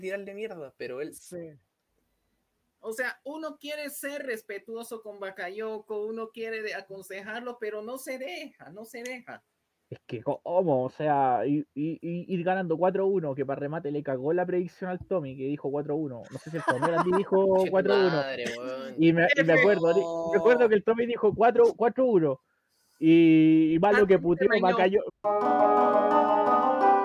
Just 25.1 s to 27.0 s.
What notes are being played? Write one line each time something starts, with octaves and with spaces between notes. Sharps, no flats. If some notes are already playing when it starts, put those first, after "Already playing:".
G#3
B3 D4
G#3
B3 D4
G#3
B3 D4
G#3
B3 D4
C4
G4 B4